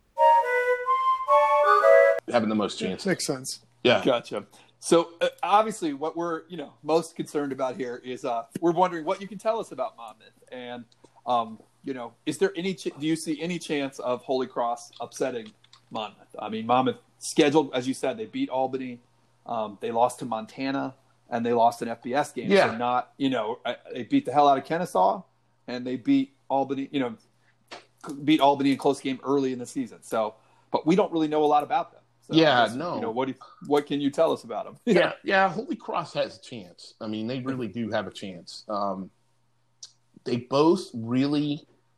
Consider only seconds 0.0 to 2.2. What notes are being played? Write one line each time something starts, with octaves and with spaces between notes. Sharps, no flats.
C#5 D#5 A#5
B4
C6
D5 A5 C#6
G#4 D6 D#6 F#6
B4 C#5 E5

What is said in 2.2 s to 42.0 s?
having the most chance. makes sense. Yeah, Gotcha. So uh, obviously, what we're you know most concerned about here is uh, we're wondering what you can tell us about Monmouth, and um, you know, is there any ch- do you see any chance of Holy Cross upsetting Monmouth? I mean, Monmouth scheduled as you said, they beat Albany, um, they lost to Montana, and they lost an FBS game. Yeah. So not you know uh, they beat the hell out of Kennesaw, and they beat Albany. You know, beat Albany in close game early in the season. So, but we don't really know a lot about them. So Yeah, no. You know what? Do you, what can you tell us about them? yeah, yeah. Holy Cross has a chance. I mean, they really do have a chance. Um, they both really